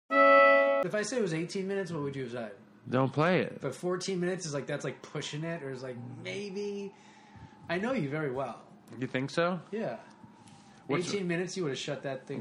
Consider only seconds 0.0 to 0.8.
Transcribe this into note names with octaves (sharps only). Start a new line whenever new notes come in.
C#4 E5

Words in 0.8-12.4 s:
If I say it was 18 minutes, what would you have said? Don't play it. But 14 minutes is like that's like pushing it, or is like maybe. I know you very well. You think so? Yeah. What's- 18 minutes, you would have shut that thing.